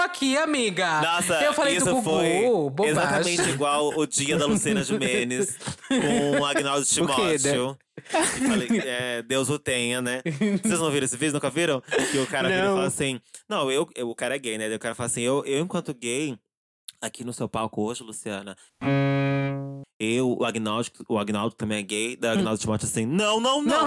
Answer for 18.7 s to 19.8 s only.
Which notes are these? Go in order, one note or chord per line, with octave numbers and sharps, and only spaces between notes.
C#3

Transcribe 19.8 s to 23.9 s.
eu, o Agnaldo, o Agnaldo também é gay, da Agnaldo Timóteo assim, não, não, não,